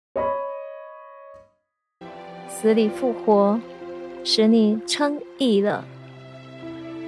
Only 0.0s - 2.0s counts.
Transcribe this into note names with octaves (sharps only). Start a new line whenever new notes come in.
C#5 D#5 B5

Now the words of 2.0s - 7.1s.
死里复活，使你称义了。